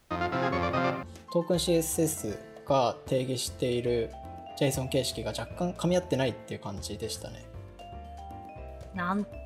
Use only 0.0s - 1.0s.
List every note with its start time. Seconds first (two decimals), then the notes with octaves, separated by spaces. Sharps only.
0.11 F2 D#4
0.21 F4
0.32 C3 F3 E4
0.42 G#4
0.52 F2 C#5
0.63 D5
0.73 C3 F3 D#5
0.84 D5